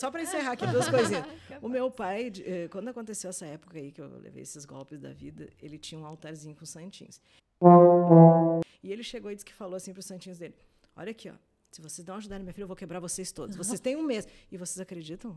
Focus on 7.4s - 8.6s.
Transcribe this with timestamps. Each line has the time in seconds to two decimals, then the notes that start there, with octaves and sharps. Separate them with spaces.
7.63 F3
8.09 E3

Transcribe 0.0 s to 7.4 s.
Só pra encerrar aqui duas coisinhas. O meu pai, eh, quando aconteceu essa época aí que eu levei esses golpes da vida, ele tinha um altarzinho com santinhos.